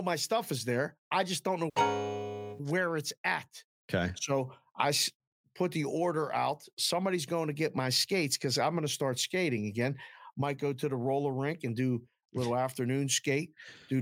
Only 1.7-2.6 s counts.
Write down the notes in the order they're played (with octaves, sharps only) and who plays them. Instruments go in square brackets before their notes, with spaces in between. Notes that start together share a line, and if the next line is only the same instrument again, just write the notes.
[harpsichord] G#2 B4 [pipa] C#4 F#5 A#5